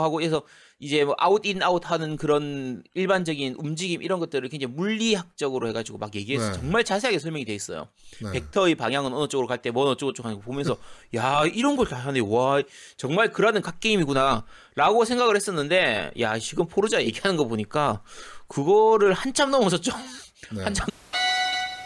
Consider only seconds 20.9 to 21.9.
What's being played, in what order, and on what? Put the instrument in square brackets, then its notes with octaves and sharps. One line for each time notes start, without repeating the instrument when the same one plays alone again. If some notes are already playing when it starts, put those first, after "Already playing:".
[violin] F#5 B6